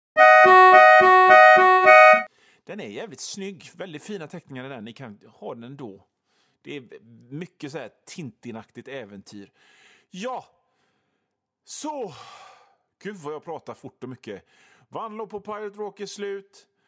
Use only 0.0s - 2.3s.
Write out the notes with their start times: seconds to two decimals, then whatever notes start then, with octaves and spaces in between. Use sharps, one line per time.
0.17 D#5 F#5
0.45 F#4
0.72 D#5 F#5
1.01 F#4
1.29 D#5 F#5
1.57 F#4
1.85 D#5 F#5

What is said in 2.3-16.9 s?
Den är jävligt snygg, väldigt fina teckningar i den. Ni kan ha den ändå. Det är mycket så här Tintinaktigt äventyr. Ja, så... Gud vad jag pratar fort och mycket. Vanlo på Pirate Rock är slut.